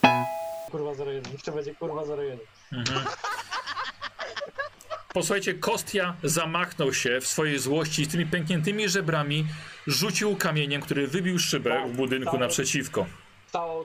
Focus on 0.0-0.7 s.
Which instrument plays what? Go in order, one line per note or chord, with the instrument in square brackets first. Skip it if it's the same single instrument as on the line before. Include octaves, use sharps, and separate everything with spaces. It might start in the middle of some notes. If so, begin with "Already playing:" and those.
[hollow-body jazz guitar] B2 B3 E5 G#5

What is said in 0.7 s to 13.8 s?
kurwa 01, niech to będzie kurwa 01. Mhm. Posłuchajcie, Kostia zamachnął się w swojej złości i z tymi pękniętymi żebrami rzucił kamieniem, który wybił szybę w budynku naprzeciwko. Całą